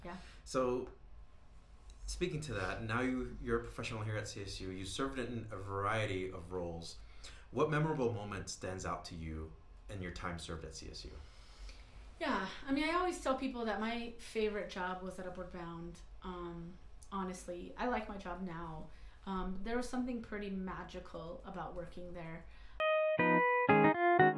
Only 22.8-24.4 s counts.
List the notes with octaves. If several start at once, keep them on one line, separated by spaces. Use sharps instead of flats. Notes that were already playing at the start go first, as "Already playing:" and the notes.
Already playing: D#5
F3 B3 D#4 B4
D#3 G#3 C#4 G#4
D#4
F4
D#3 G#3 C#4 F#4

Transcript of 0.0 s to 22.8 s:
Yeah. So, speaking to that, now you, you're a professional here at CSU. You served in a variety of roles. What memorable moment stands out to you in your time served at CSU? Yeah, I mean, I always tell people that my favorite job was at Upward Bound. Um, honestly, I like my job now. Um, there was something pretty magical about working there.